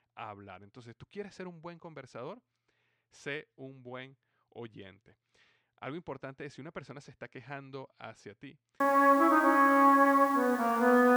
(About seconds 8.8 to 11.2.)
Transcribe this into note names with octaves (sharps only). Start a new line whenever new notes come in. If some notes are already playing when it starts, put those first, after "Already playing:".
Already playing: C#4
E4
D#4
C#4
B3
A#3
B3